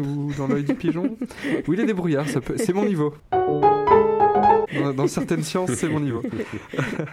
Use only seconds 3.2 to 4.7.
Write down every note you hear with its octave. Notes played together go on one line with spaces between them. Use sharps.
F#4 F#5
D3
G#4 G#5
B5
G#3 A4 A5
G#4 G#5
G#3 F#5
G#5
A4 A5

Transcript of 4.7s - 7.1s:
Dans, dans certaines sciences, c'est mon niveau.